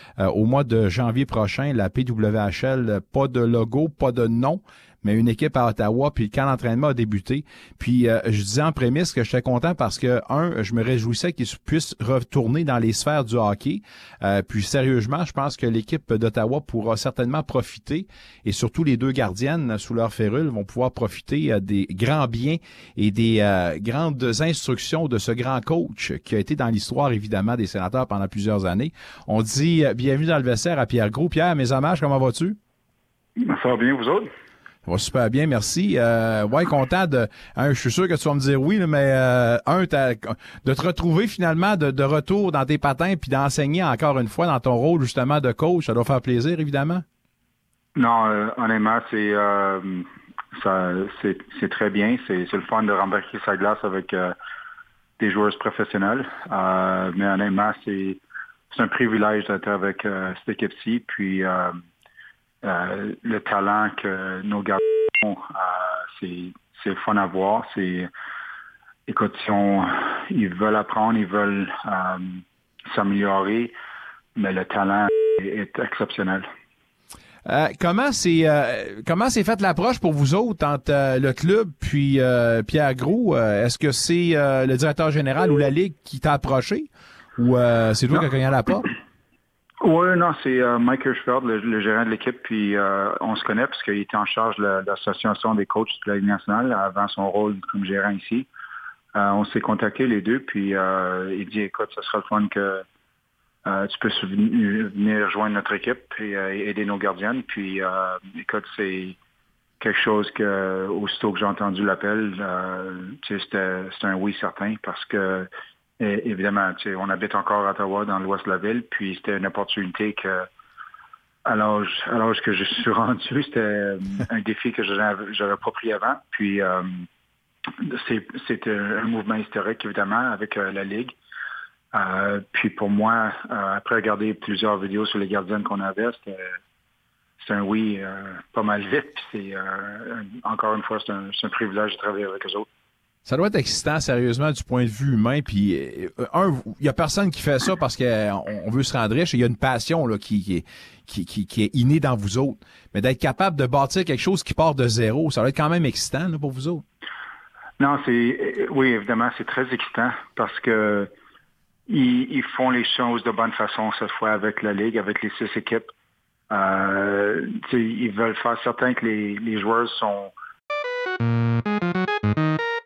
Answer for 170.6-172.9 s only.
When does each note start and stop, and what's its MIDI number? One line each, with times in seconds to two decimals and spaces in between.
170.70 170.82 74
170.84 171.05 71
171.06 171.16 66
171.20 171.60 46
171.66 171.78 56
171.82 171.92 53
171.95 172.05 54
172.08 172.17 68
172.23 172.32 44
172.37 172.57 51
172.59 172.78 70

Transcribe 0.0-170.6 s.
euh, au mois de janvier prochain, la PWHL, pas de logo, pas de nom, mais une équipe à Ottawa, puis quand l'entraînement a débuté. Puis euh, je disais en prémisse que j'étais content parce que, un, je me réjouissais qu'ils puissent retourner dans les sphères du hockey. Euh, puis sérieusement, je pense que l'équipe d'Ottawa pourra certainement profiter, et surtout les deux gardiennes sous leur férule vont pouvoir profiter euh, des grands biens et des grandes instructions de ce grand coach qui a été dans l'histoire, évidemment, des sénateurs pendant plusieurs années. On dit bienvenue dans le vestiaire à Pierre Gros. Pierre, mes hommages, comment vas-tu? Ça va bien, vous autres? Super bien, merci. Euh, ouais, content de. je suis sûr que tu vas me dire oui, mais euh, un, de te retrouver finalement de, retour dans tes patins puis d'enseigner encore une fois dans ton rôle justement de coach, ça doit faire plaisir évidemment. Non, euh, honnêtement, c'est euh, c'est très bien. C'est le fun de rembarquer sa glace avec des joueurs professionnels. mais honnêtement, c'est un privilège d'être avec cette équipe-ci. Puis euh, le talent que nos gars ont, euh, c'est fun à voir. C'est écoute, ils veulent apprendre, ils veulent euh, s'améliorer, mais le talent est, exceptionnel. comment c'est comment c'est fait l'approche pour vous autres entre le club puis Pierre Gros Est-ce que c'est le directeur général ou la ligue qui t'a approché? Ou c'est toi qui as cogné à la porte? Oui, non, c'est euh, Mike Hirschfeld, le, gérant de l'équipe, puis euh, on se connaît parce qu'il était en charge de l'association des coachs de la Ligue nationale avant son rôle comme gérant ici. Euh, on s'est contacté les deux, puis il dit, écoute, ce sera le fun que tu peux venir rejoindre notre équipe et aider nos gardiennes. Puis, écoute, c'est quelque chose que, aussitôt que j'ai entendu l'appel, c'était un oui certain parce que évidemment, on habite encore à Ottawa, dans l'ouest de la ville, puis c'était une opportunité que, à l'âge, que je suis rendu, c'était euh, un défi que je n'avais pas pris avant. Puis euh, c'était un mouvement historique, évidemment, avec euh, la Ligue. puis pour moi, après regarder plusieurs vidéos sur les gardiennes qu'on avait, c'était un oui pas mal vite. Puis encore une fois, c'est un, un privilège de travailler avec eux autres. Ça doit être excitant, sérieusement, du point de vue humain. Puis, euh, un, il y a personne qui fait ça parce qu'on veut se rendre riche. Il y a une passion là, qui, qui, est innée dans vous autres. Mais d'être capable de bâtir quelque chose qui part de zéro, ça doit être quand même excitant pour vous autres. Non, c'est euh, oui, évidemment, c'est très excitant parce que ils, font les choses de bonne façon cette fois avec la Ligue, avec les six équipes. Euh, ils veulent faire certain que les joueurs sont